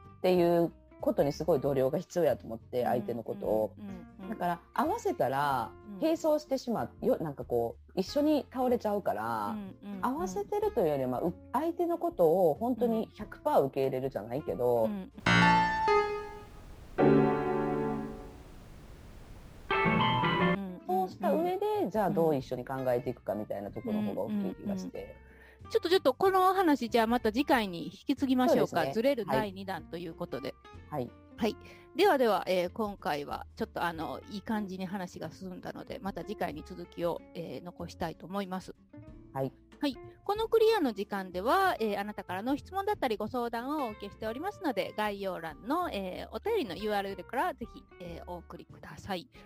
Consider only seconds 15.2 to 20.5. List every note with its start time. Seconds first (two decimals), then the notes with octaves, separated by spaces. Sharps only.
15.26 A#1
15.42 A5
15.88 G#4
16.98 D3 A3 C#4 F#4 G4
19.71 G4 A4 C5 E5
19.85 D2 A2 E3 G3 A3 C#5
19.98 B2 A5 B5 C6
20.22 D3 E3 G3 F4 B5
20.38 E2 F3 F#4 D5 F5 C6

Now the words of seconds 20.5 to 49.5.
そうした上で、じゃあどう一緒に考えていくかみたいなところの方が大きい気がして。ちょっとちょっとこの話、じゃあまた次回に引き継ぎましょうか。うね、ずれる第2弾ということで。はい。はい。ではでは、えー、今回はちょっとあの、いい感じに話が進んだので、また次回に続きを、えー、残したいと思います。はい。はい。このクリアの時間では、えー、あなたからの質問だったりご相談をお受けしておりますので、概要欄の、えー、お便りの URL からぜひ、えー、お送りください。